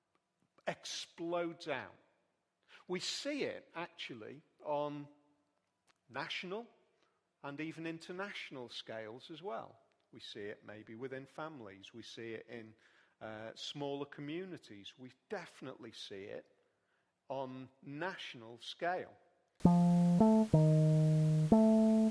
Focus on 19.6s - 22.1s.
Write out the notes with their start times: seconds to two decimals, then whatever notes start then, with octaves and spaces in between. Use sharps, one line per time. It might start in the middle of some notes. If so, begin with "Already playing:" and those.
19.65 F3
20.20 A3
20.53 D#3
21.52 A3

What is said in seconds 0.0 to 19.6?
explodes out. We see it actually on national and even international scales as well. We see it maybe within families, we see it in uh, smaller communities, we definitely see it on national scale.